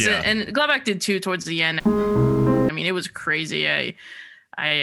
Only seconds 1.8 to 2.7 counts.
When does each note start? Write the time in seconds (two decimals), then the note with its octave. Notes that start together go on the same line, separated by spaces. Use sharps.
1.85 G#3
2.15 C2
2.47 C4